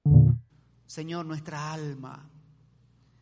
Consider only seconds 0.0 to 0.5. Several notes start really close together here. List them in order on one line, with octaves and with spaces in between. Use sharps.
D3 E2 A#2